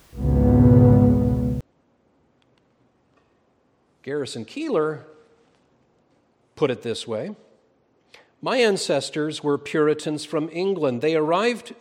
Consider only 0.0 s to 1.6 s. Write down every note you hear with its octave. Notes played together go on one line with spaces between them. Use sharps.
G#1 C#2 B2 B3